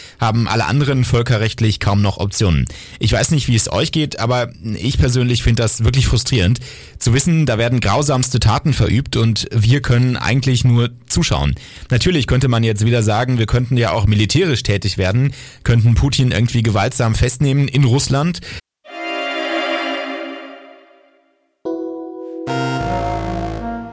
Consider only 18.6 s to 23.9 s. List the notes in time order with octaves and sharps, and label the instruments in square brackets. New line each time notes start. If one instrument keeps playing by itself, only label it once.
[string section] C#4 E4 G4 D5 D#5 F5
[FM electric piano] E4 F#4 B4
[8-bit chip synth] C3 A#4 [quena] F5
[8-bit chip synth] A1 [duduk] F#3
[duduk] A#3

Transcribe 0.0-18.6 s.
haben alle anderen völkerrechtlich kaum noch Optionen. Ich weiß nicht, wie es euch geht, aber ich persönlich finde das wirklich frustrierend, zu wissen, da werden grausamste Taten verübt und wir können eigentlich nur zuschauen. Natürlich könnte man jetzt wieder sagen, wir könnten ja auch militärisch tätig werden, könnten Putin irgendwie gewaltsam festnehmen in Russland.